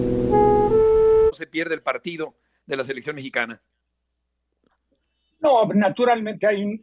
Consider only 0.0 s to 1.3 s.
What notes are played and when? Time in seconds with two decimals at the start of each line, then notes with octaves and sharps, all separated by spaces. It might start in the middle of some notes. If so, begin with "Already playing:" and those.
Already playing: C2 B2
0.30 G#4
0.69 A4